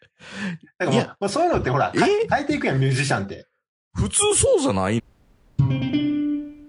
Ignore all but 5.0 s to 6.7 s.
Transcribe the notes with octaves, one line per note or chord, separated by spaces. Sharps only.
C3
C4
C4
D4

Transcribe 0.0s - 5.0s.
だからもうそういうのってほら、え？変えていくやん、ミュージシャンって。普通そうじゃない？